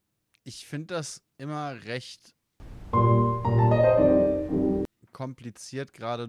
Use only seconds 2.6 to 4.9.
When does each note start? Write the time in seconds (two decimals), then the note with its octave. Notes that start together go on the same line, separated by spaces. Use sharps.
2.93 A#2 G3 C6
3.45 A#2 G3 A#5
3.58 A5
3.71 D#5
3.84 C5
3.97 F2 D#3 G3 D5
4.49 F2 D#3 G3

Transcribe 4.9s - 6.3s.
kompliziert gerade.